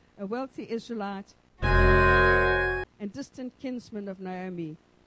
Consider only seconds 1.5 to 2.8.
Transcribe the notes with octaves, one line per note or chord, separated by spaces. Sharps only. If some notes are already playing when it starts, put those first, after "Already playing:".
F1 F#2 G#3 F#4 C5 G#5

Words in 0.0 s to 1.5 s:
a wealthy Israelite